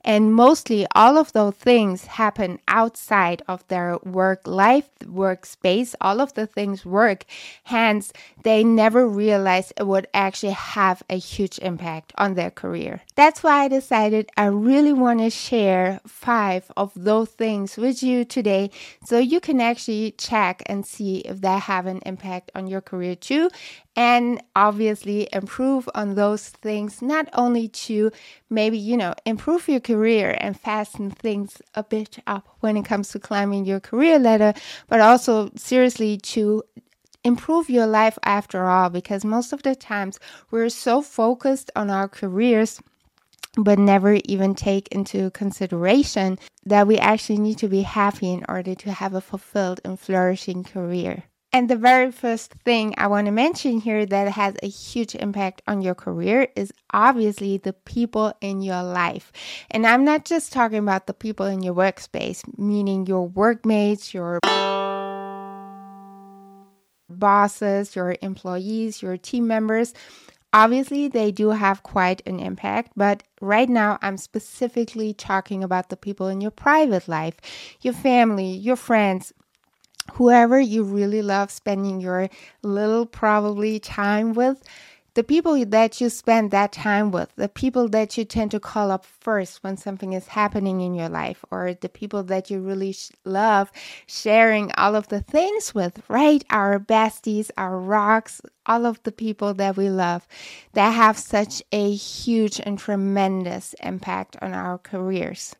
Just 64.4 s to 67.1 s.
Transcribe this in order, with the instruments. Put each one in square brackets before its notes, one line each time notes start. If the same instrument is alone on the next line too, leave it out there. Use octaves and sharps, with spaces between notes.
[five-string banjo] G3 A4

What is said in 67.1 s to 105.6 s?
bosses, your employees, your team members. Obviously, they do have quite an impact, but right now I'm specifically talking about the people in your private life, your family, your friends, whoever you really love spending your little probably time with the people that you spend that time with, the people that you tend to call up first when something is happening in your life, or the people that you really sh- love sharing all of the things with, right? Our besties, our rocks, all of the people that we love that have such a huge and tremendous impact on our careers.